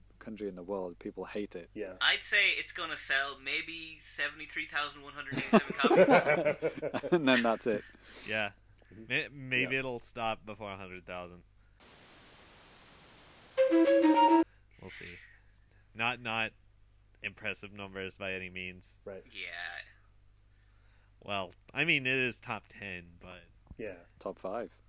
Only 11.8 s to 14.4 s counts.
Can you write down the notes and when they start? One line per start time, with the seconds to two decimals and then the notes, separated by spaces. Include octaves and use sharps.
13.58 C5
13.71 E4
13.86 C#5
14.02 D#4
14.15 A#5
14.29 E4